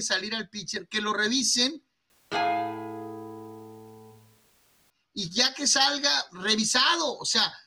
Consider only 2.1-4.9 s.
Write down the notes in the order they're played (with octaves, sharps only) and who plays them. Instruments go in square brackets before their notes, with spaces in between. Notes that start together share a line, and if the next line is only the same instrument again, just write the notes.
[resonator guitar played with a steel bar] A2 G#4 F5 G#5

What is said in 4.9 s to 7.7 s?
y ya que salga revisado. O sea,